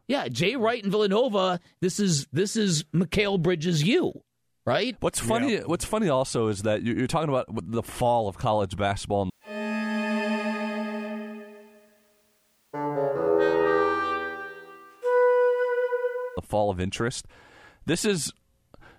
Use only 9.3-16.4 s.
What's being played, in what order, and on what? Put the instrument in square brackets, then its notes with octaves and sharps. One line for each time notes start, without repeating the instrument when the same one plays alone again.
[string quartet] A3 G#4 D#5 A5
[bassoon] D3
C#3
E2
[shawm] D#4
G4
[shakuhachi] B4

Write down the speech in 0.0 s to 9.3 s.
yeah. Jay Wright and Villanova. This is this is Mikal Bridges. You right? What's funny? What's funny also is that you- you're talking about the fall of college basketball and